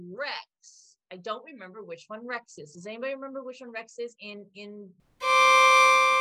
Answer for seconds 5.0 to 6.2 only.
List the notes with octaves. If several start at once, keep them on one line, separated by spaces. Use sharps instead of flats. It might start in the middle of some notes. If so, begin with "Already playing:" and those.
C5 D6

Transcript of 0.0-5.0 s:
Rex. I don't remember which one Rex is. Does anybody remember which one Rex is in in